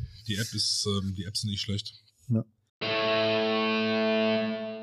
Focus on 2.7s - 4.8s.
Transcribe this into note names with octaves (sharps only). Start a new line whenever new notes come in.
A2 A3